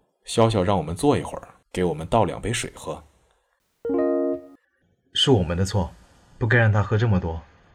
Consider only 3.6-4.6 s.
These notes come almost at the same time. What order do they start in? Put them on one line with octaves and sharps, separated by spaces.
A#4 C#4 F4 D#5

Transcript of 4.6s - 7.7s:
是我们的错，不该让他喝这么多。